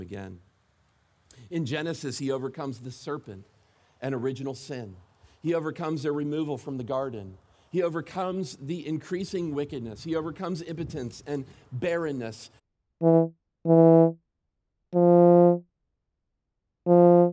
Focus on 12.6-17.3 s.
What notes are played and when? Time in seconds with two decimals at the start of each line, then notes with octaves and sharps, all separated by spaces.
13.02 E3
13.66 E3
14.95 F3
16.87 F3